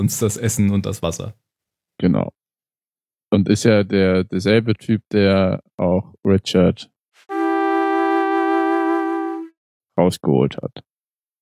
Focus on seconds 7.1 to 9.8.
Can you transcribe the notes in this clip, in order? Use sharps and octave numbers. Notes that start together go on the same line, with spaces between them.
E4 G4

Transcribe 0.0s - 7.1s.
uns das Essen und das Wasser. Genau. Und ist ja der derselbe Typ, der auch Richard